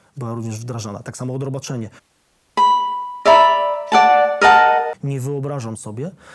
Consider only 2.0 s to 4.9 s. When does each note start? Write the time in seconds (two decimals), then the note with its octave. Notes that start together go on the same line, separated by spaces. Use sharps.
2.57 B5
3.25 D5 E5 A#5 B5
3.92 D5 F#5 A5
4.41 A#4 D#5 F#5 A5